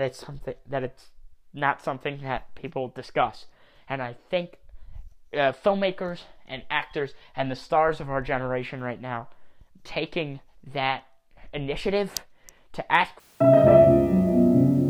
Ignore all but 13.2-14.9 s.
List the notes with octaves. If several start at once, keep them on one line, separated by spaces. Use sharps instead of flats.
C#3 E5
D#5
C#2 D5 E5
C#2
F#3
B3
C#3